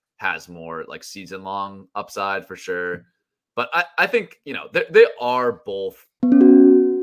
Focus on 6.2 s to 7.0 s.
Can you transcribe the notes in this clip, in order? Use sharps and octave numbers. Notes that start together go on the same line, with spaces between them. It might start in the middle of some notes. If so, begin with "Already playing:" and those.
B3
C#4
F#4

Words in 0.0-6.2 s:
has more like season long upside for sure. But I, I think you know they, they are both